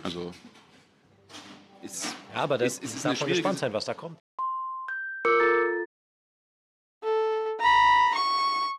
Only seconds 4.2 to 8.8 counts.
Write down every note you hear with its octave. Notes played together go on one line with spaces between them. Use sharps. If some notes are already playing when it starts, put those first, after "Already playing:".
C6
G6
F4 A#4 D6 E6 G6 C#7
F4 A4 A#5 A6
A4
A#5 B5
C#6